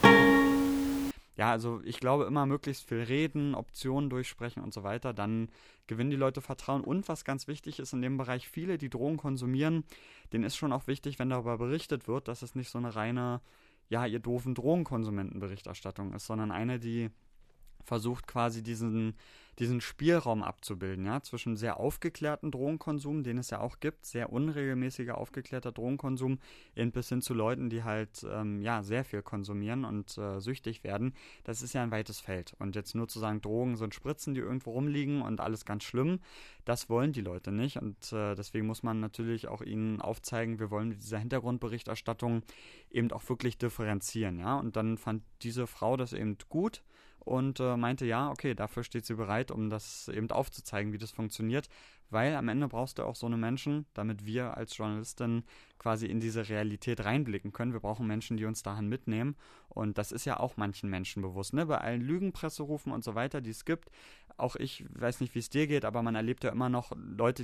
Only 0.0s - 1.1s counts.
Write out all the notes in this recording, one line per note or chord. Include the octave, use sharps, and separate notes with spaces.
C#4 A#4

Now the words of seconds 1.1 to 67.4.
Ja, also ich glaube immer möglichst viel reden, Optionen durchsprechen und so weiter, dann gewinnen die Leute Vertrauen und was ganz wichtig ist in dem Bereich, viele, die Drogen konsumieren, denen ist schon auch wichtig, wenn darüber berichtet wird, dass es nicht so eine reine ja, ihr doofen Drogenkonsumentenberichterstattung ist, sondern eine, die versucht quasi diesen, diesen Spielraum abzubilden, ja, zwischen sehr aufgeklärten Drogenkonsum, den es ja auch gibt, sehr unregelmäßiger aufgeklärter Drogenkonsum, bis hin zu Leuten, die halt, ähm, ja, sehr viel konsumieren und äh, süchtig werden. Das ist ja ein weites Feld. Und jetzt nur zu sagen, Drogen sind Spritzen, die irgendwo rumliegen und alles ganz schlimm, das wollen die Leute nicht. Und äh, deswegen muss man natürlich auch ihnen aufzeigen, wir wollen mit dieser Hintergrundberichterstattung eben auch wirklich differenzieren, ja. Und dann fand diese Frau das eben gut und äh, meinte, ja, okay, dafür steht sie bereit, um das eben aufzuzeigen, wie das funktioniert, weil am Ende brauchst du auch so eine Menschen, damit wir als Journalistin quasi in diese Realität reinblicken können. Wir brauchen Menschen, die uns dahin mitnehmen und das ist ja auch manchen Menschen bewusst, ne? Bei allen Lügenpresserufen und so weiter, die es gibt, auch ich weiß nicht, wie es dir geht, aber man erlebt ja immer noch Leute,